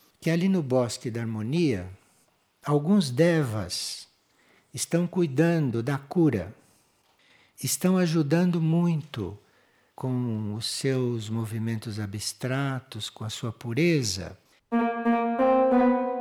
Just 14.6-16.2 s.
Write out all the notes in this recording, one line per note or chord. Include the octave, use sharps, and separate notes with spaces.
A#3
A#3
C4
B3